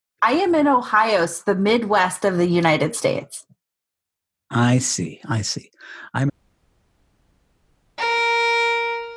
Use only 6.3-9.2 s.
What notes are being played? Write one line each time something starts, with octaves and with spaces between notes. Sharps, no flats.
A#4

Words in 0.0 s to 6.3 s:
I am in Ohio, so the Midwest of the United States. I see. I see. I'm